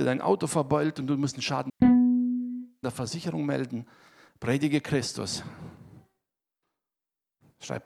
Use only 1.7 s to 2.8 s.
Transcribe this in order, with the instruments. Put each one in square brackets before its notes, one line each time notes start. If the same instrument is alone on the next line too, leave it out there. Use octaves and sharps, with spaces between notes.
[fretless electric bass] B3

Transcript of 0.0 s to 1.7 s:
dein Auto verbeult und du musst einen Schaden